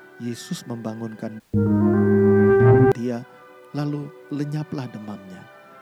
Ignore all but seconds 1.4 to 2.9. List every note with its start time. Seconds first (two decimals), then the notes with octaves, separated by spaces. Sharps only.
1.54 G#2 A#4
1.67 D#4
1.81 F4
1.94 G4
2.60 A#2
2.74 C3